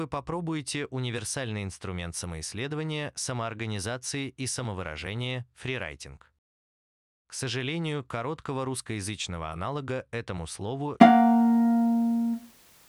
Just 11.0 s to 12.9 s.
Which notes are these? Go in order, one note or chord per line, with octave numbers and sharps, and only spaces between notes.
A#3 F5 F#5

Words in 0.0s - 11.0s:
вы попробуете универсальный инструмент самоисследования, самоорганизации и самовыражения– фрирайтинг. К сожалению, короткого русскоязычного аналога этому слову